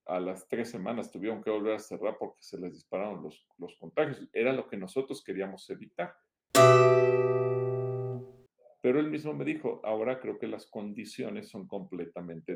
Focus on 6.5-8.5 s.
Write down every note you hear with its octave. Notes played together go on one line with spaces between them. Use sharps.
B2 G4 E5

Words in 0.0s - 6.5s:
a las tres semanas tuvieron que volver a cerrar porque se les dispararon los, los contagios. Era lo que nosotros queríamos evitar.